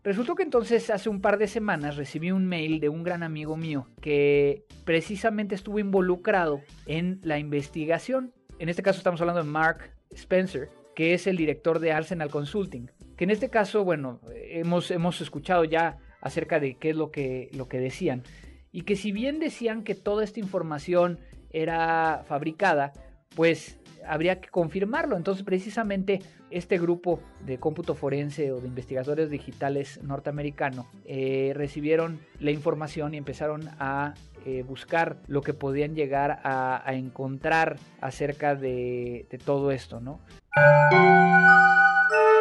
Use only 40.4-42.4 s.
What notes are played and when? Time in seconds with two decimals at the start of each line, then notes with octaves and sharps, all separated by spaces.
40.54 D3 G#5 F#6 D7
40.91 F3 F#4 G5 F#6
41.48 D#6
42.10 A4 D#5 E6 F#6 E7